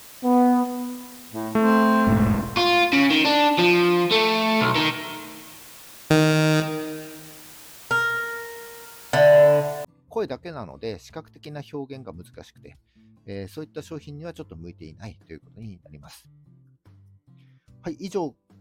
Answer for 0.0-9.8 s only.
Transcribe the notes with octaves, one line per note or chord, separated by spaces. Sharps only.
B3
A2
A3 C4
E1 A1 G#2
F4
C#3
D#3
D4
F3
A3
B1
D#3
D#3
A#4
D3 E4